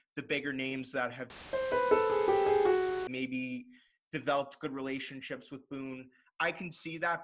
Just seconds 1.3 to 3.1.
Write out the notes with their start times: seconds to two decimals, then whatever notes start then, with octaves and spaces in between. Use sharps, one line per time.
1.53 C5
1.72 B4
1.91 A4
2.10 G#4
2.28 G4
2.46 G#4
2.65 F#4